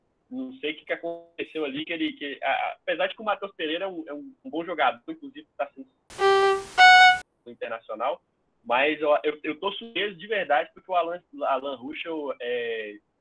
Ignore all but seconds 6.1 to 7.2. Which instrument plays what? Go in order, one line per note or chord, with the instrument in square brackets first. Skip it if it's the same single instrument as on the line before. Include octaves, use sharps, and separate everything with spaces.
[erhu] G4
F#5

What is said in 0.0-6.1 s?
não sei o que, que aconteceu ali, que ele. Que, a, apesar de que o Matheus Pereira é um, é um, bom jogador, inclusive está sendo